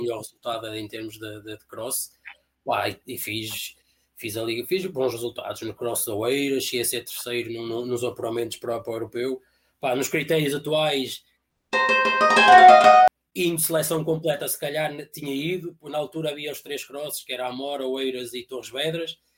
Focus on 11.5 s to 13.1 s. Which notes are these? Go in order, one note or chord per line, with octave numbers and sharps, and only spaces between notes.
C5 A#5
C5
C5
D#5
A#5
C5 G#5
F#4 F#5
F5
D#5 F5
F5
D#5 F#5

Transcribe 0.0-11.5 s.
melhor resultado em termos de, de, de cross. Opa, e, e, fiz, fiz ali, fiz bons resultados no cross da Oeiras, cheguei a ser terceiro no, no, nos apuramentos para, para o europeu. Opa, nos critérios atuais,